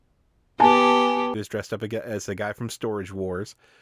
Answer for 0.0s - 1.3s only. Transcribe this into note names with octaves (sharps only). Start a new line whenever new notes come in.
B3 G4 G#5 A5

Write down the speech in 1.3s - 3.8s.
was dressed up as a guy from Storage Wars.